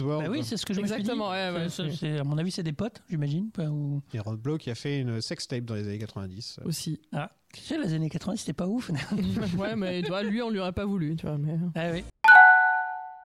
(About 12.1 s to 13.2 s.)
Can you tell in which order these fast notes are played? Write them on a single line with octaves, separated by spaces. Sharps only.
A5 F#6 G#5 F#5